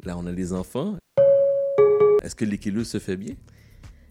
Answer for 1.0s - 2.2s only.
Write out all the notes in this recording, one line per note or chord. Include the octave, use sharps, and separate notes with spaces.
C#5
G#4
G#4